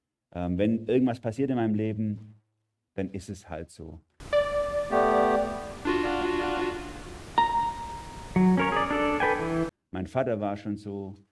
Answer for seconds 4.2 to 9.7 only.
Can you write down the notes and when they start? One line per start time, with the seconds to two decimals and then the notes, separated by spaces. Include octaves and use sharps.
4.33 D5
4.91 A3 B3 G4
5.85 D4 F4 F#4
7.38 A#5
8.36 F#3
8.57 C#4 A#4 C#5
8.72 G#4 D5
8.91 D4 A4 D5
9.20 A4 B4 G5 G#5
9.39 E3